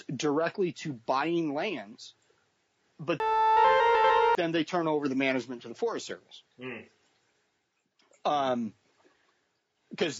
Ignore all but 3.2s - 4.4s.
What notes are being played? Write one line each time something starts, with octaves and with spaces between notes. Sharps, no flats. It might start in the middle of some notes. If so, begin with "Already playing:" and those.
Already playing: A4
A#4
C5
A#4
A4
C5
A#4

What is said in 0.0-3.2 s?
directly to buying lands, but